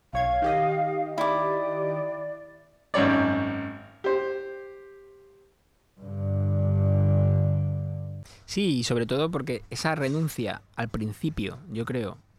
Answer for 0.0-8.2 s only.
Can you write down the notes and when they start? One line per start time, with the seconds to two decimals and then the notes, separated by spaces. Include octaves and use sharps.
0.13 B1 C#5 F5 G#6
0.42 D#3 G4 D#5
1.18 E4 D5 D6
2.94 G#1 F#2 C#5 D5
4.04 G4 C5
6.00 G2 D3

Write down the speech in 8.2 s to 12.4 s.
Sí, y sobre todo porque esa renuncia al principio, yo creo,